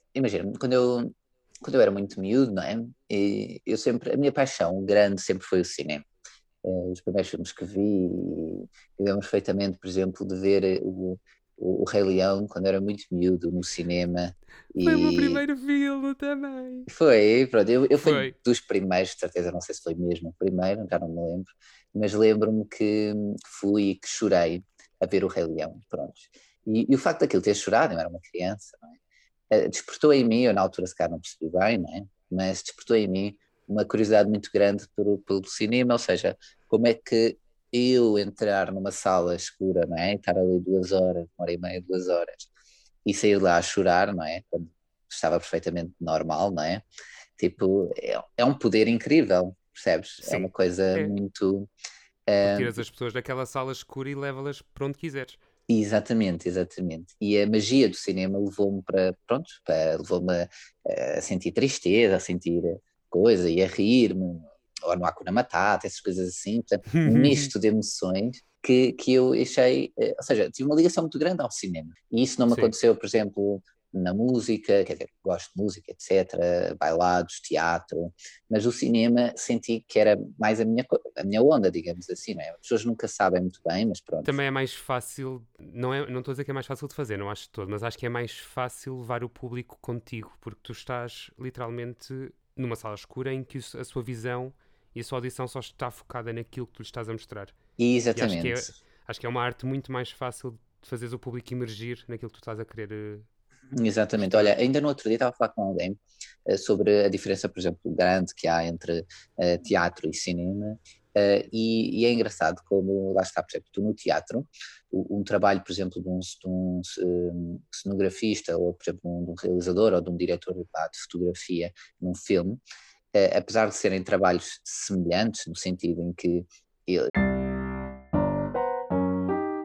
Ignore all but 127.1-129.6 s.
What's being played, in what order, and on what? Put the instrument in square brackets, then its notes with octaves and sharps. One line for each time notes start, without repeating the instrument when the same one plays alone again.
[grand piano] C2 A6 C7
G1 D4 A#5
B4 C5 F#5 A#5
F#2 C#4 A#4
D#4 G4